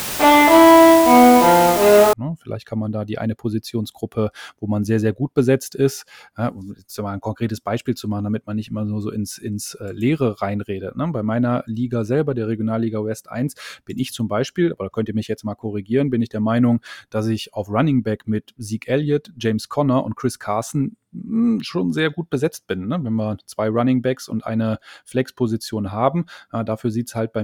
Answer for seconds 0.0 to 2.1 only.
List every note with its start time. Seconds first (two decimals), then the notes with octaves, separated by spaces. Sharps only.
0.20 D4
0.50 E4
1.07 B3
1.44 F3
1.78 G#3